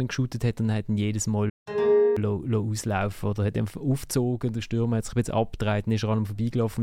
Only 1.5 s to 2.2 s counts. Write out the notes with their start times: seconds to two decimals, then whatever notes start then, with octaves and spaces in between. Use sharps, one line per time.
1.67 G#3
1.78 A#3